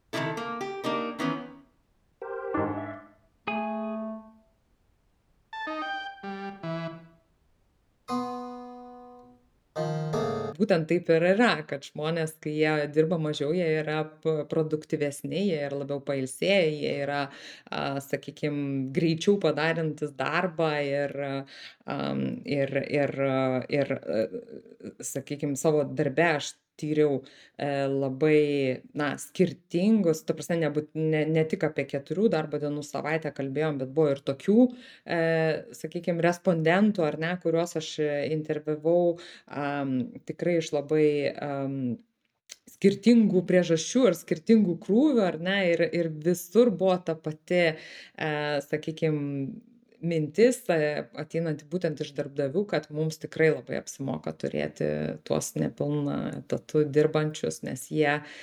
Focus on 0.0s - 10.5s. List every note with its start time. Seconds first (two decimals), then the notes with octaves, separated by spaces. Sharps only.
0.13 C3 D#3 F3 G3 E4 A4
0.37 A#3
0.61 G4
0.84 A#3 D4 D#4 A#4
1.19 D#3 E3 B3 C#4
2.22 G4 A#4 C5
2.54 G#2 D4
2.78 E5
3.48 A3 G#4 G#5
5.53 A5
5.67 D#4
5.82 G5
6.23 G3
6.63 E3
8.08 B3 C6 D#6
9.76 D#3 F3
10.13 G#2 C#3 A3 A#3 G#4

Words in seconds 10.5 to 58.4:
būtent taip ir yra kad žmonės kai jie dirba mažiau jie yra produktyvesni jie yra labiau pailsėję jie yra a sakykim greičiau padarantys darbą ir am ir ir ir sakykim savo darbe aš tyriau e, labai na skirtingus ta prasme nebūt ne ne tik apie keturių darbo dienų savaitę kalbėjom bet buvo ir tokių e, sakykim respondentų ar ne kuriuos aš interviavau am tikrai iš labai am skirtingų priežasčių ir skirtingų krūvių ar ne ir ir visur buvo ta pati e, sakykim mintis ateinanti būtent iš darbdavių, kad mums tikrai labai apsimoka turėti tuos nepilną etatų dirbančius, nes jie